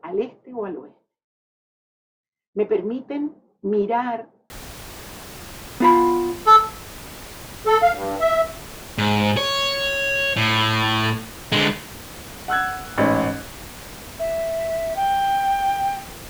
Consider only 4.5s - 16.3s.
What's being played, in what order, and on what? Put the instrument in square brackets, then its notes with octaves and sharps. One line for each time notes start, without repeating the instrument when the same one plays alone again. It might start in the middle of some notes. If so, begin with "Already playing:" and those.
[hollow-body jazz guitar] B3 F4 B5
[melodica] A4
[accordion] A4
F5
G2
E5
[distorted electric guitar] G#2
C#5
A2
D3 G#3
[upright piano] F#5 E6 F#6 G#6
A1 G#2 B4 C#5
[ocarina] E5
G5